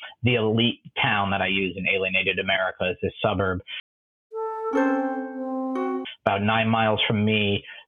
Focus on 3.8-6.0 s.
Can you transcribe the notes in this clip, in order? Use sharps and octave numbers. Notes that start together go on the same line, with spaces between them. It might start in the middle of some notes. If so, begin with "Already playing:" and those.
A4
C4 C#4 A4 C5
C4
F#4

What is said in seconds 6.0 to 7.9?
about nine miles from me,